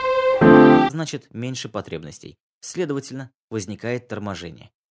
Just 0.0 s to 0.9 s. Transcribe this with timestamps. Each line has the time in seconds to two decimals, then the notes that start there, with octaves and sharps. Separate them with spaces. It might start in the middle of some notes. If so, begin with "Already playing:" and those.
Already playing: C5
0.41 D3 F3 A3 C4 G4